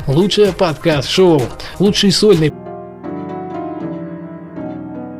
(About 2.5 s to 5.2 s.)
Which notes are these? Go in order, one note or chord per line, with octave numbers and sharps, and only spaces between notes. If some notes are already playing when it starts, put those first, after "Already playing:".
Already playing: E2 B2 F#3 F4 G4
F4 G4
G2 D3 F3 E4 F#4
E4 F#4
E4
D#4 F4
F2 C3 E3 D4 E4
E2 B2 F#3 C#4 D#4
B3 C#4